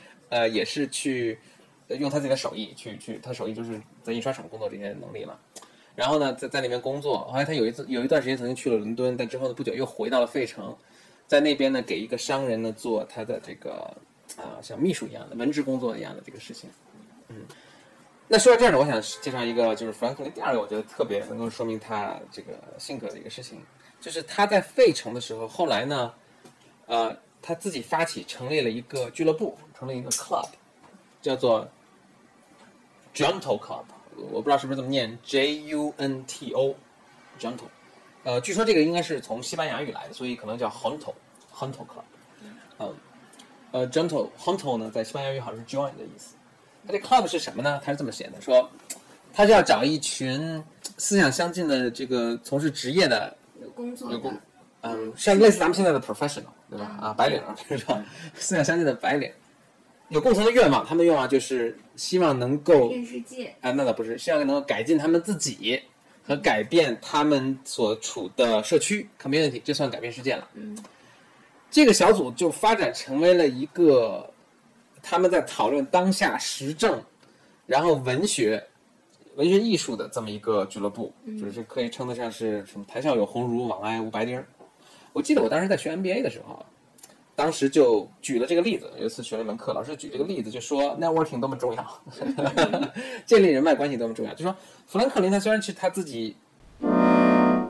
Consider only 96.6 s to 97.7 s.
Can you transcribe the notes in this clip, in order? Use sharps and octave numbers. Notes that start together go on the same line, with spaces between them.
F#3 A3 B3 D4 D#4 F4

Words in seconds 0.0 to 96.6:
呃，也是去用他自己的手艺去去，他手艺就是在印刷厂工作这些能力嘛。然后呢，在在那边工作，后来他有一次有一段时间曾经去了伦敦，但之后呢不久又回到了费城。在那边呢，给一个商人呢做他的这个啊，像秘书一样的文职工作一样的这个事情。嗯，那说到这儿呢，我想介绍一个，就是弗兰克林第二个，我觉得特别能够说明他这个性格的一个事情，就是他在费城的时候，后来呢，呃，他自己发起成立了一个俱乐部，成立一个 club，叫做 Junto Club，我不知道是不是这么念，J U N T O，Junto。呃，据说这个应该是从西班牙语来的，所以可能叫 Junto，Junto Club。嗯，呃，Junto Junto 呢，在西班牙语好像是 join 的意思。它这 club 是什么呢？它是这么写的，说他是要找一群思想相近的这个从事职业的有工作有工的，嗯，像类似咱们现在的 professional，对吧？啊，白领是吧？思想相近的白领，有共同的愿望，他们的愿望就是希望能够电世界，啊，那倒不是，希望能够改进他们自己 和改变他们所处的社区 community，这算改变世界了。嗯，这个小组就发展成为了一个他们在讨论当下时政，然后文学、文学艺术的这么一个俱乐部，就是可以称得上是什么“台上有鸿儒，往来无白丁儿”。我记得我当时在学 MBA 的时候，当时就举了这个例子。有一次学了一门课，老师举这个例子，就说 networking 多么重要，建立人脉关系多么重要。就说富兰克林他虽然是他自己